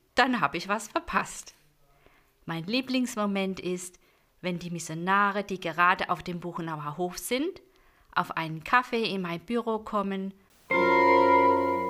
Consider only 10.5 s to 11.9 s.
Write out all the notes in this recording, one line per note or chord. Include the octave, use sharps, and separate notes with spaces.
F#2 F4 A#4 C5 B5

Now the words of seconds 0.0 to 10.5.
dann habe ich was verpasst. Mein Lieblingsmoment ist, wenn die Missionare, die gerade auf dem Buchenauer Hof sind, auf einen Kaffee in mein Büro kommen